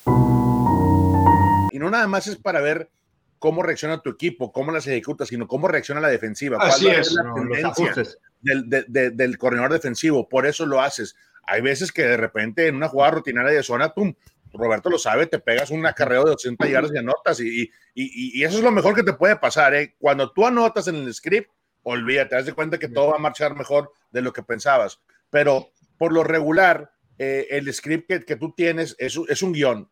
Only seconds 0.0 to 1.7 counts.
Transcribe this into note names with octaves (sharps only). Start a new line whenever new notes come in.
C2 B2 B5
F#2 D#3 A#5
A5
G2 E3 A#5